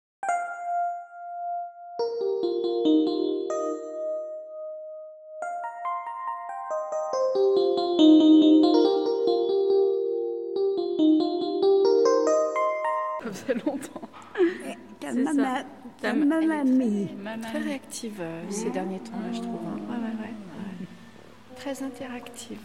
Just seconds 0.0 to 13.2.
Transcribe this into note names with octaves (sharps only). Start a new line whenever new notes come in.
G5
F5
A#4
G4
F4
F4
D#4
F4
D#5
F5
A#5
C6
A#5
A#5
G5
D#5
D#5
C5
G4
F4
F4
D#4
D#4
D#4
F4
A#4
G4
A#4
F4
G4
G4
G4
F4
D#4
F4
F4
G4
A#4
C5
D#5
C6
A#5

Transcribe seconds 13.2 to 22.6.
faisait longtemps. Ta maman. Ta Ta ma- mamie. Maman. Très réactive euh, ces derniers temps, là, je trouve. hein. Ouais, ouais, ouais, ouais. Très interactive